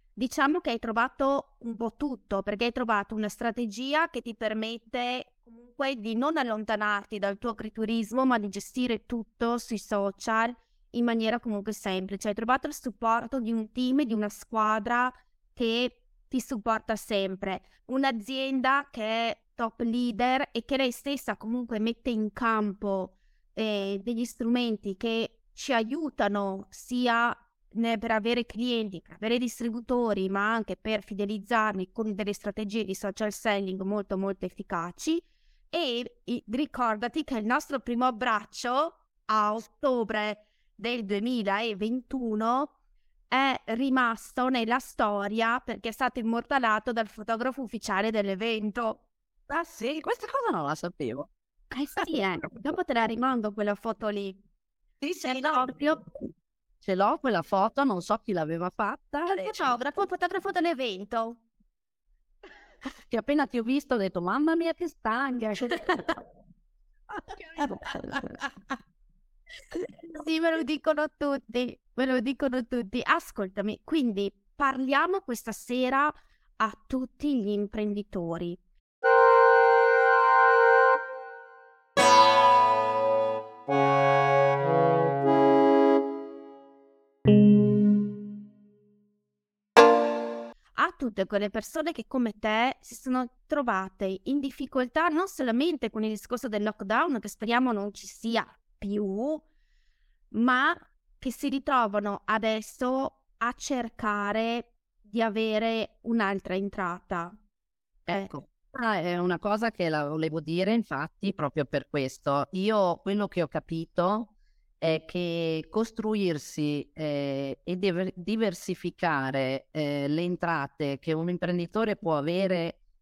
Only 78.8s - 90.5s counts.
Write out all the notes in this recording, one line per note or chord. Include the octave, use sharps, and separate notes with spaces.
A#4 C5 G5 F#6
A2 B3 C#5
C#3 C#5 F#5 G#5
E3
C#4 E4 G#4
C3 G#3
A#3 D4 F4